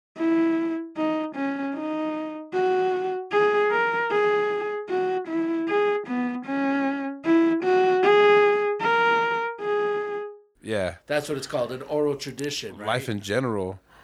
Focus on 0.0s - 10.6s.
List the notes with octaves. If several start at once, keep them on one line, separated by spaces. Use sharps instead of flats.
E4
D#4
C#4
D#4
F#4
G#4
A#4
G#4
F#4
E4
G#4
B3
C#4
E4
F#4
G#4
A#4
G#4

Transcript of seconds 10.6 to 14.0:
Yeah. That's what it's called, an oral tradition, right? life in general.